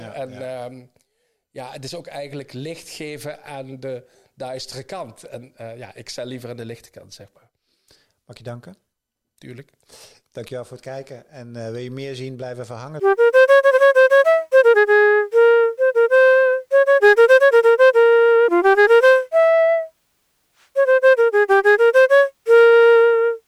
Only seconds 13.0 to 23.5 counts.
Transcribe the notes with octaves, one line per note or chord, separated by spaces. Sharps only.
G4
A#4
C5
C#5
C#5
C5
C#5
C5
C#5
E5
C5
A#4
G#4
G#4
A#4
C5
A#4
C5
C#5
C#5
G#4
A#4
C5
C#5
A#4
A#4
C5
A#4
F4
G4
G#4
A#4
C5
E5
C#5
C5
C5
A#4
G#4
G4
G#4
A#4
C5
C#5
A#4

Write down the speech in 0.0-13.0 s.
Ja, en ja. ja. Ja, het is ook eigenlijk licht geven aan de duistere kant. En eh, ja, ik sta liever aan de lichte kant, zeg maar. Mag je danken? Tuurlijk. Dankjewel voor het kijken. En eh, wil je meer zien, blijf even hangen.